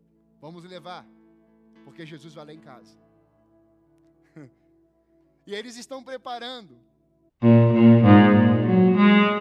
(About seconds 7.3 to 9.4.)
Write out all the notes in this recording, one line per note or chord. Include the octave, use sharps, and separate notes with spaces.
A#2
A#2
G#2
A#2
F#3
G#3